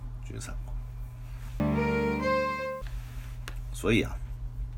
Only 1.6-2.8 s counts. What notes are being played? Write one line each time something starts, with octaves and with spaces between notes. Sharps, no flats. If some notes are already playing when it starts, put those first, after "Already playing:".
Already playing: D2 D3 G3
A#4
C5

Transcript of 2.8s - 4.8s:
所以啊，